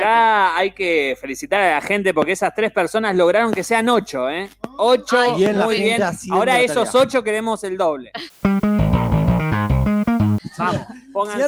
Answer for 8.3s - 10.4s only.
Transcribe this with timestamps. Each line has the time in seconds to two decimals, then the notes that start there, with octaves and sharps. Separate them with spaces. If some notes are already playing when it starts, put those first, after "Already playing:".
8.45 G3
8.63 G#3
8.78 G#1
8.93 A#1
9.11 G#1
9.27 A#1
9.39 D#3
9.52 G#2
9.69 C2
9.86 G#3
10.07 A#3
10.19 G#2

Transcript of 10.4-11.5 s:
Vamos, pónganse.